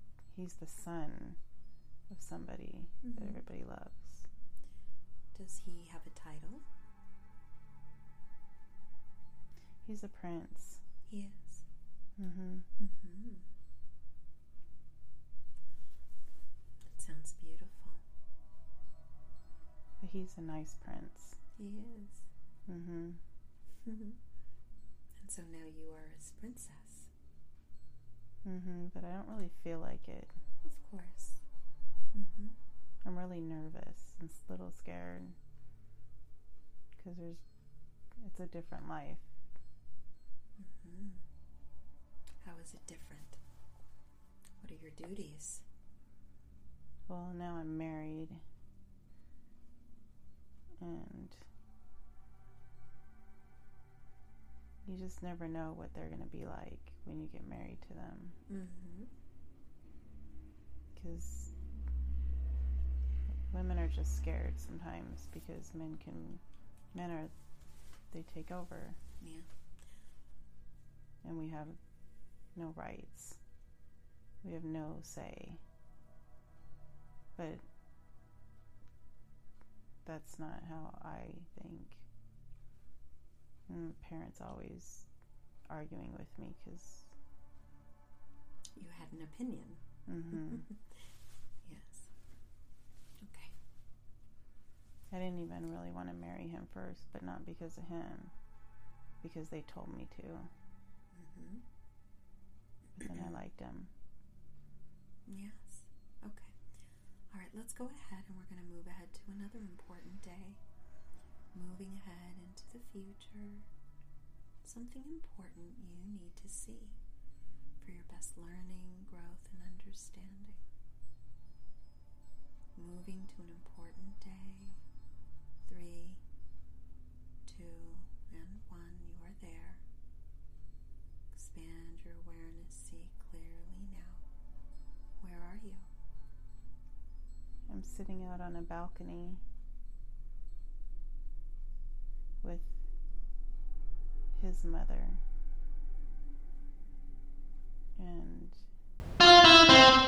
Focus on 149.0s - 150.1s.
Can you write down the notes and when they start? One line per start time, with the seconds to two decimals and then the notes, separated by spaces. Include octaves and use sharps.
149.20 F4
149.45 E4
149.69 C4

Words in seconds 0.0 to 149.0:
he's the son of somebody that Mhm. everybody loves Does he have a title? he's a prince He is. hmm Mm-hmm. Sounds beautiful. he's a nice prince He is. Mm-hmm. and so now you are his princess. Mm-hmm. but i don't really feel like it Of course. Mm-hmm. I'm really nervous and a little scared because there's it's a different life. Mm-hmm. How is it different? What are your duties? Well, now I'm married and you just never know what they're going to be like when you get married to them Mm-hmm. because women are just scared sometimes because men can men are they take over Yeah. and we have no rights. We have no say. But that's not how I think. And parents always arguing with me because You had an opinion. hmm Yes. Okay. I didn't even really want to marry him first, but not because of him, because they told me to. Mm-hmm. But then I liked him. Yes. All right, let's go ahead and we're going to move ahead to another important day. Moving ahead into the future. Something important you need to see for your best learning, growth, and understanding. Moving to an important day. Three, two, and one. You are there. Expand your awareness. See clearly now. Where are you? I'm sitting out on a balcony with his mother. And